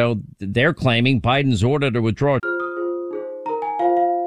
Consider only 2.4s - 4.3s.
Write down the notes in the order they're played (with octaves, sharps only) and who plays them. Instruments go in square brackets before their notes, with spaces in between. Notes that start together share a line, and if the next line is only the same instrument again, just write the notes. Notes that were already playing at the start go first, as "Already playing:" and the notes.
[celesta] F4 G#4 C5 F6
D#6
F4 G#4 C5
D#4 G#4 C5
D#4 A#5
A#4
G#5
F4 C5 F5
F5